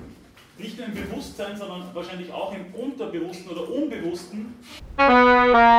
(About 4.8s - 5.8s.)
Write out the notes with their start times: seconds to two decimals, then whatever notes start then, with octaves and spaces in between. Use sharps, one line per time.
4.99 C#4
5.08 B3
5.54 A#3